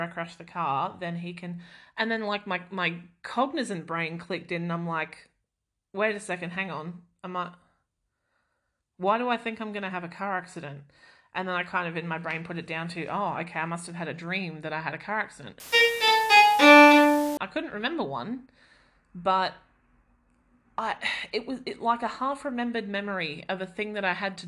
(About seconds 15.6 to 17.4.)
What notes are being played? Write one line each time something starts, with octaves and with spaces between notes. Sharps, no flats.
A#4
A4
G#4
D4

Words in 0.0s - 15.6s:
I crash the car, then he can. And then, like, my, my cognizant brain clicked in, and I'm like, wait a second, hang on. Am I. Why do I think I'm going to have a car accident? And then I kind of in my brain put it down to, oh, okay, I must have had a dream that I had a car accident.